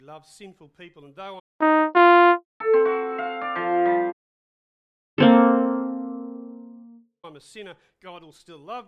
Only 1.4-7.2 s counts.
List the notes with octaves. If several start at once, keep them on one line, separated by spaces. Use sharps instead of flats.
D#4
F4
A4
C4
F#4
F5
D5
F3
G3
A#3 C4 A4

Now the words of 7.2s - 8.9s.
I'm a sinner, God will still love